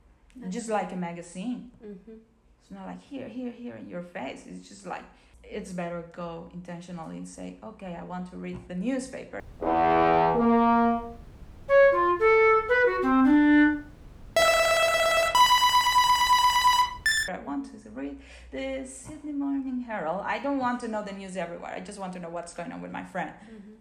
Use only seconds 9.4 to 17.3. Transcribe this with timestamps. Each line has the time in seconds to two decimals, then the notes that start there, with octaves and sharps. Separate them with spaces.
9.61 E2
10.35 A#3
11.69 C#5
11.92 F4
12.20 A4
12.69 B4
12.86 F#4
13.02 C4
13.25 D4
14.36 E5
15.35 B5
17.06 A6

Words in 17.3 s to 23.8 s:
I want to read the Sydney Morning Herald. I don't want to know the news everywhere. I just want to know what's going on with my friend, Mm-hmm.